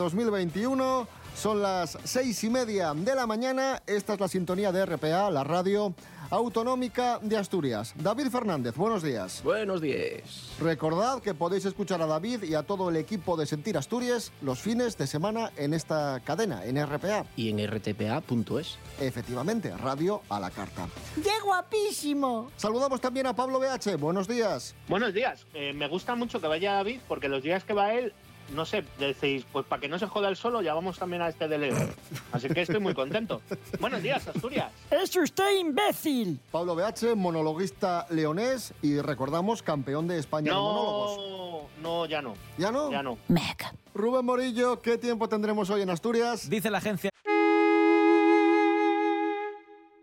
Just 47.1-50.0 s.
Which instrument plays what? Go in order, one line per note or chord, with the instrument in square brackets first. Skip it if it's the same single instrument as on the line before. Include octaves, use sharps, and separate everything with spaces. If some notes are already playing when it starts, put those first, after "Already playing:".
[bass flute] E4 [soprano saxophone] G#4